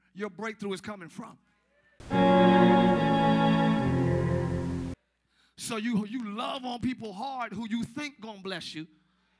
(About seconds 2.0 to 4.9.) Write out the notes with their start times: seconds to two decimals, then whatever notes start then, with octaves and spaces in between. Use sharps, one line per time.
2.10 A#2 F#3 A#3 C#4
2.95 E3 A3 C#4
3.80 F2 C3 E3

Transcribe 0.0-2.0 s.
your breakthrough is coming from.